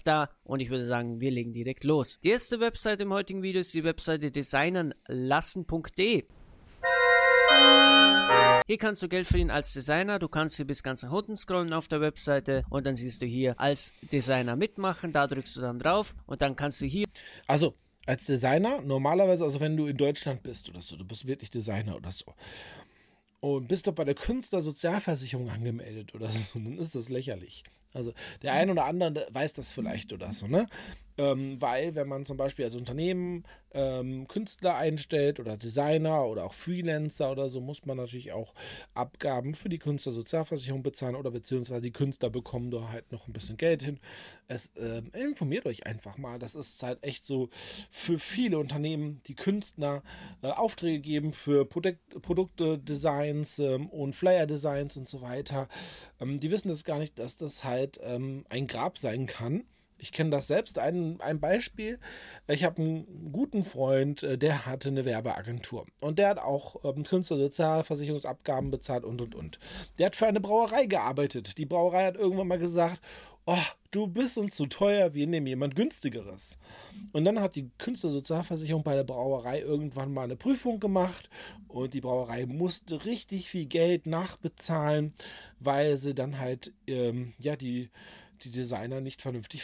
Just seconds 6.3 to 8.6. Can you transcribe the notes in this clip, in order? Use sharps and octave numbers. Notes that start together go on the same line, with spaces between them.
B4 C5 F5 A#6
C#4 D#5 F#6
G3
B2 G4 G#4 A#5